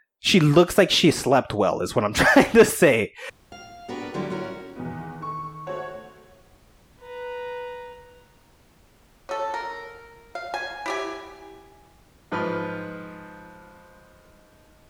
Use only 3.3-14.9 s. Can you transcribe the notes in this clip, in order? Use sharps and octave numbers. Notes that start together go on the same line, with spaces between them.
F5
B3 D4 F#4 G4 A#4 B4
D3 F#3 G3 A#3 D#4 E4
C#4 E4 F#4 A#4
E2 D#3 B3
D#3 A4 C#6
A3 F#4 A4 C5 C#5 F#5
B4 A#5
C#4 A4
A#4
F5
G#5
E4 G4 G#5
G#2 F3 B4 F6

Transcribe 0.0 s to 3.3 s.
she looks like she slept well is what I'm trying to say.